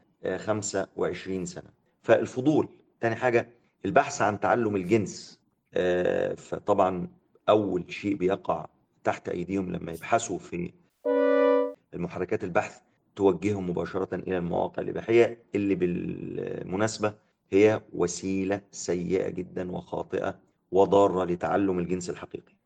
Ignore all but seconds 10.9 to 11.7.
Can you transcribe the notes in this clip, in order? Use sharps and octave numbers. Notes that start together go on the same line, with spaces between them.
C#4 B4 D5